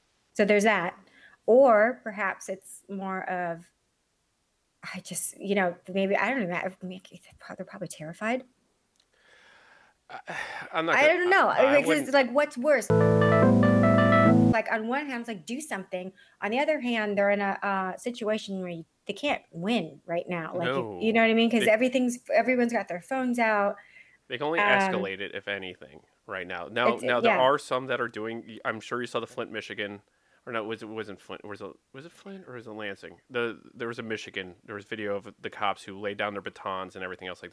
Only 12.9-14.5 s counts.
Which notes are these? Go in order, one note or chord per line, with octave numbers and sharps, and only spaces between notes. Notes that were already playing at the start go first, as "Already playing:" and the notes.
Already playing: A2 E3 A3 A4 B4
D5
D5
E5
A2 G3 B3 E4 C5
D5
E5
D5
E5
A2 E3 B3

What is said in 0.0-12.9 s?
So there's that. Or perhaps it's more of, I just, you know, maybe, I don't know, they're probably terrified. I'm not. I gonna- don't know. I, I it's like, what's worse?